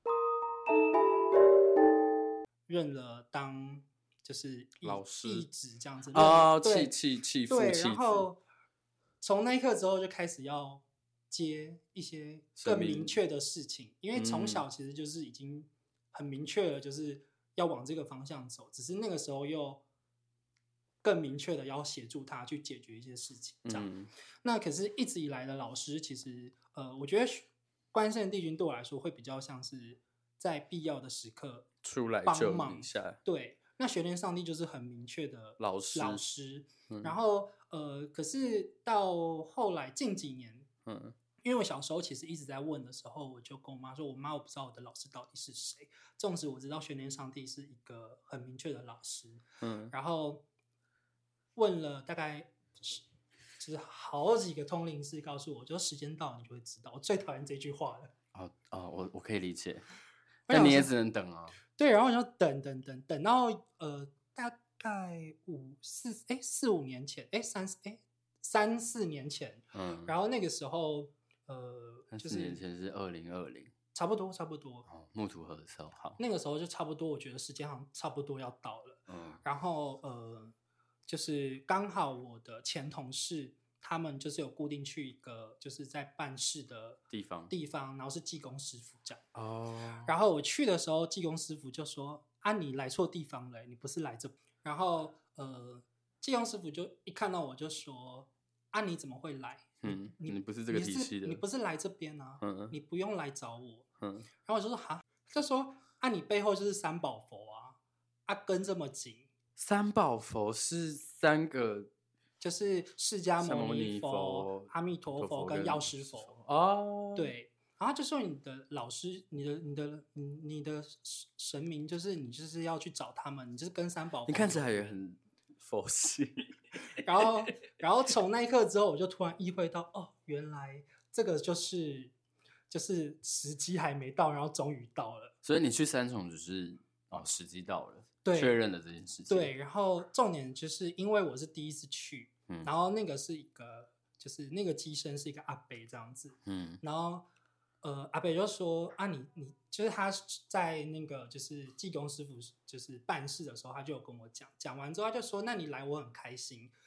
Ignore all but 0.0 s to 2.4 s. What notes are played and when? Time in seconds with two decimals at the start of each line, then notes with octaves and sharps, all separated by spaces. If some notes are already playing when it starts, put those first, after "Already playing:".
0.06 A#4 A#5 C6 D#6
0.42 A#5
0.66 D#4 A4 E5 A5 A#5 E7
0.93 F4 G4 A4 E5 G#5 B5
1.32 G4 A#4 C#5 D5 E5 C6
1.76 D#4 A4 G5 A6